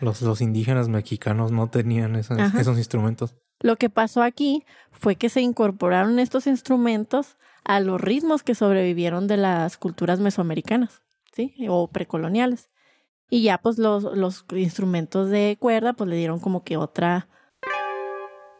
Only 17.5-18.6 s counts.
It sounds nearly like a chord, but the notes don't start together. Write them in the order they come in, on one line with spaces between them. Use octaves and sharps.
C5 G4 D5 G#5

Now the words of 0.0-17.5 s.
Los, los indígenas mexicanos no tenían esos instrumentos. Lo que pasó aquí fue que se incorporaron estos instrumentos a los ritmos que sobrevivieron de las culturas mesoamericanas, ¿sí? O precoloniales. Y ya pues los, los instrumentos de cuerda pues le dieron como que otra,